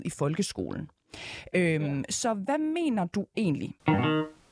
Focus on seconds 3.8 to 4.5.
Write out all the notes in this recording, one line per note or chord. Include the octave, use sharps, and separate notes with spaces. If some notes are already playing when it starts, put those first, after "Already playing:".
D#3
G2
B2
D#3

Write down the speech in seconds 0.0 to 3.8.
i folkeskolen. Øhm, ja. Så hvad mener du egentlig?